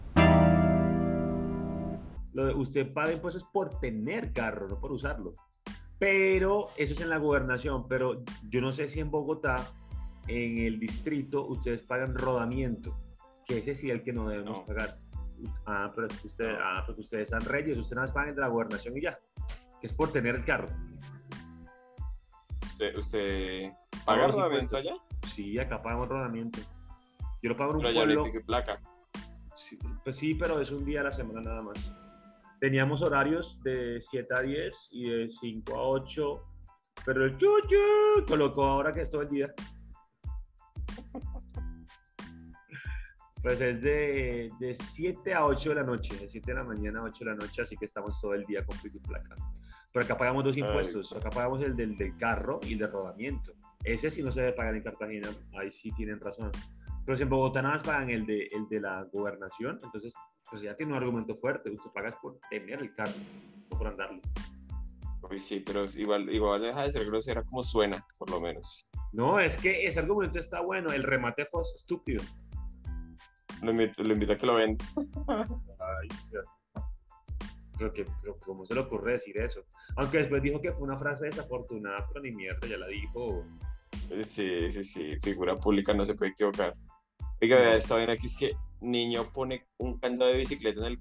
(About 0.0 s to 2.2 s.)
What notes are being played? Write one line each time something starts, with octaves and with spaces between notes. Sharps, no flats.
E2 G3 D#4 E4 D5 F5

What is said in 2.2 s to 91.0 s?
lo de usted paga impuestos por tener carro, no por usarlo. Pero eso es en la gobernación, pero yo no sé si en Bogotá, en el distrito, ustedes pagan rodamiento, que ese sí es el que no debemos No. pagar. Ah, pero es que usted, No. ah, porque ustedes son reyes, ustedes nada más pagan de la gobernación y ya, que es por tener el carro. ¿Usted, usted paga rodamiento allá? Sí, acá pagamos rodamiento. Yo lo pago en un Pero pueblo. pique placa. Sí, pues sí, pero es un día a la semana nada más. Teníamos horarios de 7 a 10 y de 5 a 8, pero el chuchu colocó ahora que es todo el día. Pues es de, de 7 a 8 de la noche, de 7 de la mañana a 8 de la noche, así que estamos todo el día con pico y placa. Pero acá pagamos dos impuestos, pues. acá pagamos el del, del carro y el de rodamiento. Ese sí no se debe pagar en Cartagena, ahí sí tienen razón. Pero si en Bogotá nada más pagan el de, el de la gobernación, entonces pues ya tiene un argumento fuerte. Usted paga por tener el carro, no por andarlo. Uy, sí, pero igual, igual deja de ser grosera como suena, por lo menos. No, es que ese argumento está bueno. El remate fue estúpido. Lo invito, lo invito a que lo venda. Ay, o sea, Creo que, pero ¿cómo se le ocurre decir eso? Aunque después dijo que fue una frase desafortunada, pero ni mierda, ya la dijo. Sí, sí, sí, figura pública no se puede equivocar. Oiga, vea, esta vaina aquí es que niño pone un candado de bicicleta en el